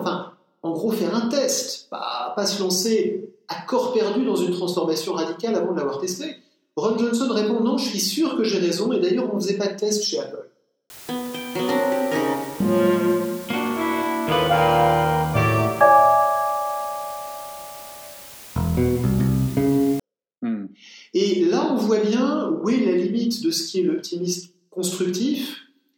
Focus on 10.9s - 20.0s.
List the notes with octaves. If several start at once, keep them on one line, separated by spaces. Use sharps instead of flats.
B3
G5
F#3 B3
C4 D4 A#4
G4
C#3 C#4 D#4 A#4
E2 A2 F3 F#3 G#3 A#3
A#3 D4 F#4
E4
D#2 A2 D3 A#3 B3 F4 B4
A#2 A#4 F5 G5
A2 F#3 G4 C#5 D5 E5
C#5 D5 E5 G#5 D6 G#6
E1
B2
C2
C2
C#3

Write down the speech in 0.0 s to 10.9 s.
Enfin, en gros, faire un test, pas, pas se lancer à corps perdu dans une transformation radicale avant de l'avoir testé. Ron Johnson répond non, je suis sûr que j'ai raison, et d'ailleurs on ne faisait pas de test chez Apple.